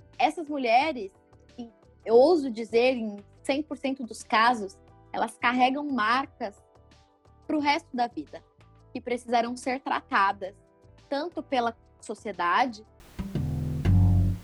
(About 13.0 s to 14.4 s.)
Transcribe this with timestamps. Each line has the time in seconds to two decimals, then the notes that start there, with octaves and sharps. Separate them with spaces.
13.19 G3
13.35 E1 D3
13.85 F#1 F2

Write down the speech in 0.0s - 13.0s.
essas mulheres, eu ouso dizer, em 100% dos casos, elas carregam marcas para o resto da vida, que precisarão ser tratadas tanto pela sociedade,